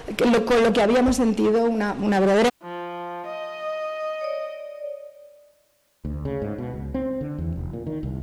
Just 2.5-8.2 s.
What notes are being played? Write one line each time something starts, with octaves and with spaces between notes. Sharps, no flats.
F3
D#5
C#5 D5
D2
C#3
G#2
B2
C#2
C4
D3
E2
F1
A#2
D#3
C2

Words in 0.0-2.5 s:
con lo que habíamos sentido una, verdadera